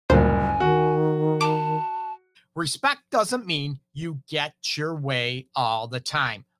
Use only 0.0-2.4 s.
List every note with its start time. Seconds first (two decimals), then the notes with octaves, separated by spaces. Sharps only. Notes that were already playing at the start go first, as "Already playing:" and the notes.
0.10 F#1 D2 G2 A#2 A#4 C5 G#5
0.60 D#3 F#4
1.41 A5 D6